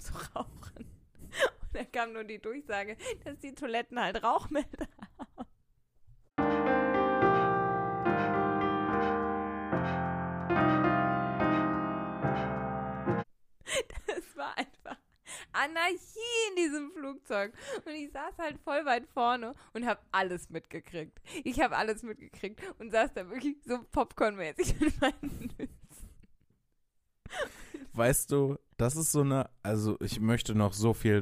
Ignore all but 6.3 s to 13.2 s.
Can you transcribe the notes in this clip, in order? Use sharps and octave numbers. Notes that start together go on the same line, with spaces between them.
D#2 D#3 G#3 D4
C4
G4
C2 A#2 F3 G4
G#2 D#3 G3 F4
G4
G4
D#2 D#3 G#3
F2 C3 F3
F4
C2 C3 G3 D#4
F4
C2 C3 F3 G#3 D#4
D2 C3 G3
A#2 F3 G#3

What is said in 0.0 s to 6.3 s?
zu rauchen. Und dann kam nur die Durchsage, dass die Toiletten halt Rauchmelder haben.